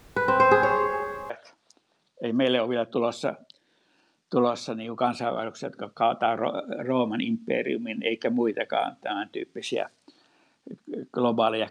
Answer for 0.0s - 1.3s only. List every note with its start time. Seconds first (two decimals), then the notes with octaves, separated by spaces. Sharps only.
0.16 B4
0.28 C4
0.40 C5
0.51 G#4
0.63 C#5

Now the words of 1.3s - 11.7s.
Et ei meille ole vielä tulossa, tulossa niin kansainvälisiä, jotka kaataa Rooman imperiumin, eikä muitakaan tämän tyyppisiä globaaleja